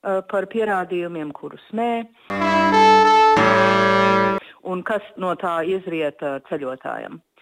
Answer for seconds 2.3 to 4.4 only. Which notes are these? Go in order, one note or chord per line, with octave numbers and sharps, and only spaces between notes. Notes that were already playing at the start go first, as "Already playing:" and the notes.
Already playing: G2
E4
A4
A4
A2 G3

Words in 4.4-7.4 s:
un kas no tā izriet ceļotājiem.